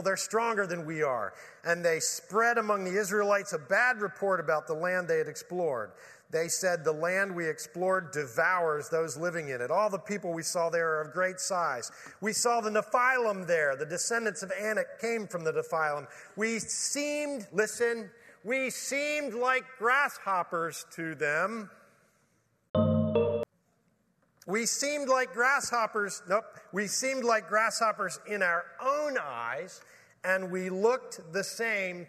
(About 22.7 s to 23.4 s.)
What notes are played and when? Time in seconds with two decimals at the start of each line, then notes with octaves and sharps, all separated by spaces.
22.75 G2 D#3 A3 C5 D#5
23.15 A#4 D5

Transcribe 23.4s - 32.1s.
we seemed like grasshoppers. Nope. We seemed like grasshoppers in our own eyes, and we looked the same